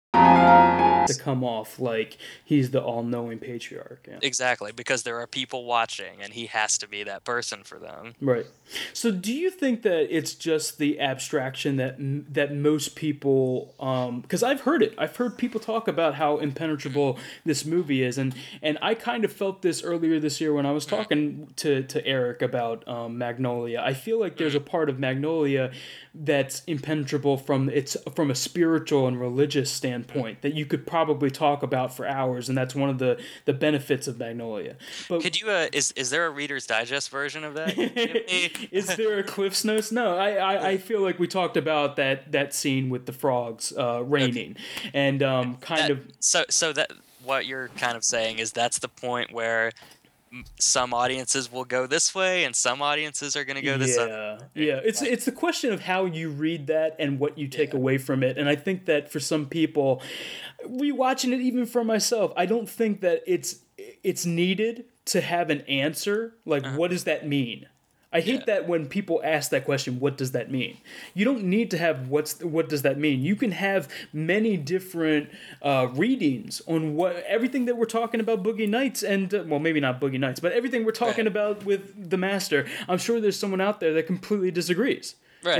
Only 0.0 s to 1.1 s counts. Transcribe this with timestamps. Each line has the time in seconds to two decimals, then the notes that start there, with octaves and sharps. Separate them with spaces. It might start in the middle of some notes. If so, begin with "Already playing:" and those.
0.14 F2 F3 A#5
0.25 G#5
0.36 F5
0.47 A#5
0.79 G#5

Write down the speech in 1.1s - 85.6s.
has to come off like he's the all-knowing patriarch. Yeah. Exactly, because there are people watching and he has to be that person for them. Right. So, do you think that it's just the abstraction that that most people? Um, because I've heard it. I've heard people talk about how impenetrable mm-hmm. this movie is, and and I kind of felt this earlier this year when I was talking to to Eric about um, Magnolia. I feel like there's a part of Magnolia that's impenetrable from it's from a spiritual and religious standpoint that you could probably talk about for hours, and that's one of the the benefits of Magnolia. But Could you? Uh, is is there a Reader's Digest version of that? Can you give me- is there a Cliff's Notes? No, I, I, I feel like we talked about that that scene with the frogs uh, raining, and um, kind that- of so so that what you're kind of saying is that's the point where some audiences will go this way and some audiences are going to go this other. yeah, yeah. It's it's the question of how you read that and what you take away from it. And I think that for some people, rewatching it, even for myself, I don't think that it's it's needed to have an answer. Like, uh-huh. what does that mean? I hate. Yeah. that when people ask that question, what does that mean? You don't need to have what's what does that mean. You can have many different uh, readings on what everything that we're talking about Boogie Nights and uh, well maybe not Boogie Nights, but everything we're talking Right. about with the Master. I'm sure there's someone out there that completely disagrees Right.